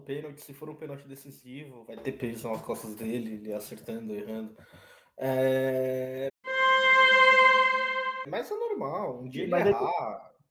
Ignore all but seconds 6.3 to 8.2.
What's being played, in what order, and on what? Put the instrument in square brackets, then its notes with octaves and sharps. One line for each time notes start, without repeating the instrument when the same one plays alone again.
[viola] C5 C6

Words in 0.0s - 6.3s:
pênalti, se for um pênalti decisivo, vai ter peso nas costas dele, ele acertando, errando. É...